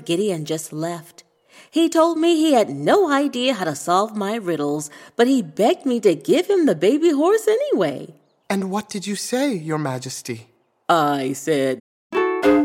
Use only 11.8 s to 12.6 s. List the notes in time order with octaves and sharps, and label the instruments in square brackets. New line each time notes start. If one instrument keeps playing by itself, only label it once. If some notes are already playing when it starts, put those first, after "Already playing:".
[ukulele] E4 F#4 A4
[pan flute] D4 [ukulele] G#4 C5 F5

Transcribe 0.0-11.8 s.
Gideon just left. He told me he had no idea how to solve my riddles, but he begged me to give him the baby horse anyway. And what did you say, Your Majesty? I said